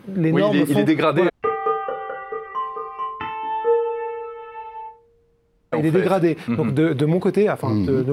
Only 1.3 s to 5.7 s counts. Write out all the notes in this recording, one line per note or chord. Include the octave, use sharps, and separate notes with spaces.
G4 A4
A4
C5
C5
A4
C6
A4
C6
E4 A4
E4
A#4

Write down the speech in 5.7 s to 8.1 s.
il est dégradé. Mhm. Donc de, mon côté, enfin de, mhm.